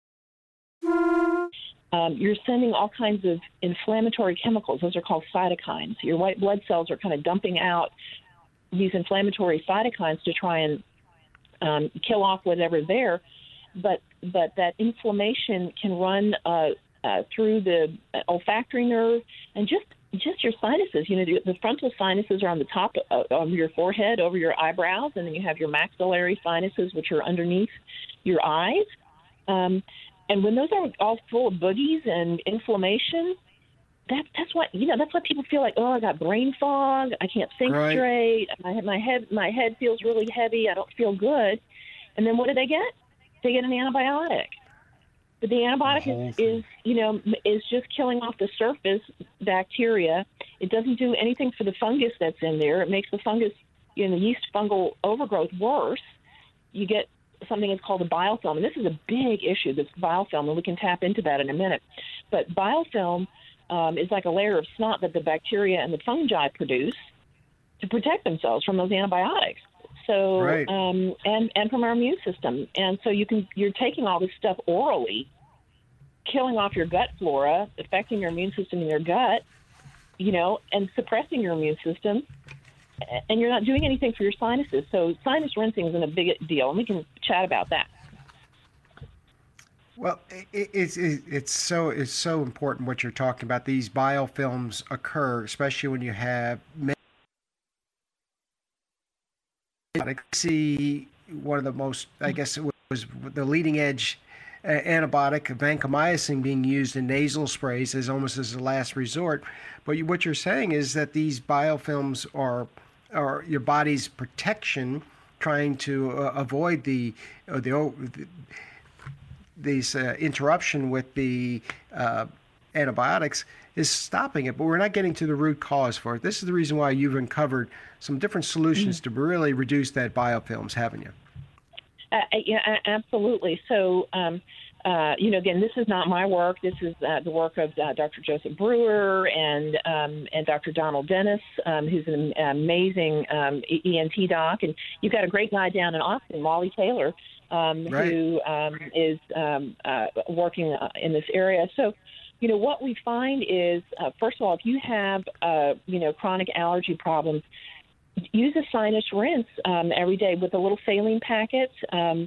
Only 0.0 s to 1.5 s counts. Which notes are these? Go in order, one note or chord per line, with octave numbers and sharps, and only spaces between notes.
E4 F4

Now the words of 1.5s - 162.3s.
um, you're sending all kinds of inflammatory chemicals. Those are called cytokines. Your white blood cells are kind of dumping out these inflammatory cytokines to try and um, kill off whatever's there. But but that inflammation can run uh, uh, through the olfactory nerve and just just your sinuses. You know, the, frontal sinuses are on the top of, of your forehead, over your eyebrows, and then you have your maxillary sinuses, which are underneath your eyes. Um, and when those are all full of boogies and inflammation, that that's what you know. That's what people feel like. Oh, I got brain fog. I can't think right. straight. My my head my head feels really heavy. I don't feel good. And then what do they get? They get an antibiotic. But the antibiotic is, is, you know, is just killing off the surface bacteria. It doesn't do anything for the fungus that's in there. It makes the fungus, you know, the yeast fungal overgrowth worse. You get something is called a biofilm, and this is a big issue. This biofilm, and we can tap into that in a minute. But biofilm um, is like a layer of snot that the bacteria and the fungi produce to protect themselves from those antibiotics. So right. um, and and from our immune system, and so you can you're taking all this stuff orally, killing off your gut flora, affecting your immune system in your gut, you know, and suppressing your immune system and you're not doing anything for your sinuses. So sinus rinsing isn't a big deal, and we can chat about that. Well, it, it's it's so it's so important what you're talking about. These biofilms occur, especially when you have. I see one of the most, I guess it was the leading edge antibiotic, vancomycin, being used in nasal sprays as almost as a last resort. But what you're saying is that these biofilms are or your body's protection, trying to uh, avoid the uh, the, the these uh, interruption with the uh, antibiotics is stopping it, but we're not getting to the root cause for it. This is the reason why you've uncovered some different solutions mm-hmm. to really reduce that biofilms, haven't you? Uh, yeah, absolutely. So. Um, uh, you know, again, this is not my work. This is uh, the work of uh, Dr. Joseph Brewer and um, and Dr. Donald Dennis, um, who's an amazing um, ENT doc. And you've got a great guy down in Austin, Wally Taylor, um, right. who um, is um, uh, working uh, in this area. So, you know, what we find is, uh, first of all, if you have, uh, you know, chronic allergy problems, use a sinus rinse um, every day with a little saline packet.